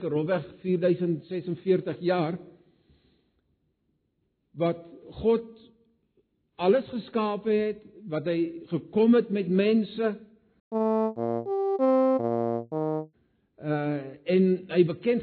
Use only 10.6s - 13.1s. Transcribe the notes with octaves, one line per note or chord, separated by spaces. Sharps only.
A3
A#2
G4
C4
A#2
D#3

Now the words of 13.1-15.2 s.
uh en hy bekend